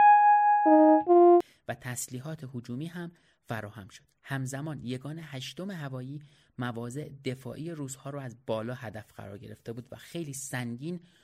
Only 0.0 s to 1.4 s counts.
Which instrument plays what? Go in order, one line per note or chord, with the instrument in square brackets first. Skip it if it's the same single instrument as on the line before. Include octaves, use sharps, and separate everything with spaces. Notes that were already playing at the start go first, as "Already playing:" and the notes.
Already playing: [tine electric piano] G#5
[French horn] D#4
F4